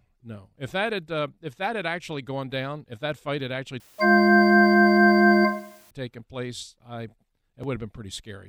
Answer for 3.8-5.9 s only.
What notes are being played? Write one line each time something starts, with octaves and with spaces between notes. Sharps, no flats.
G#3 F4 F5 G6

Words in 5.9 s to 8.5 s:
taken place, I it would have been pretty scary.